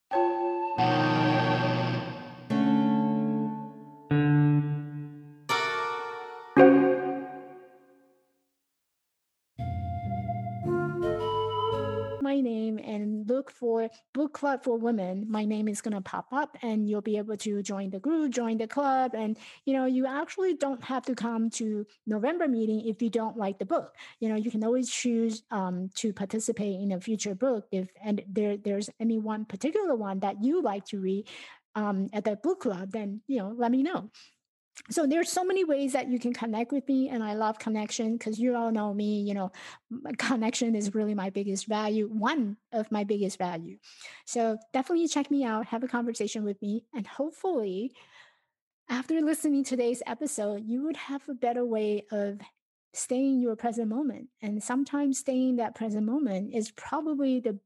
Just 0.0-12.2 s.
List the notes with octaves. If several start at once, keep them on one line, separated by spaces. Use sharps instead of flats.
F4 C#5 G5 A5
B2 D#3 F3 C#5 F#5 G5
D3 A3 C#4
D3
F#4 A4 A#4 D5
C#4 F#4 C5 F#5
F2 G#2 B2 F5
G2 A#2 G3
D3 A3 C4 F4
G#1 A4 D#5
B5
G#2 B2 C4 C#5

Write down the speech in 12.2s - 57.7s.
my name and look for Book Club for Women, my name is going to pop up and you'll be able to join the group, join the club. And, you know, you actually don't have to come to November meeting if you don't like the book. You know, you can always choose um, to participate in a future book if and there there's any one particular one that you like to read um, at that book club, then, you know, let me know so there's so many ways that you can connect with me and i love connection because you all know me you know connection is really my biggest value one of my biggest value so definitely check me out have a conversation with me and hopefully after listening to today's episode you would have a better way of staying your present moment. And sometimes staying that present moment is probably the